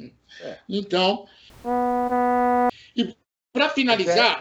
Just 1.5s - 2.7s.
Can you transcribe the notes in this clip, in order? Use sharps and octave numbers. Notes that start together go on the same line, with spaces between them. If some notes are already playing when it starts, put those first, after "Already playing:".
B3
B3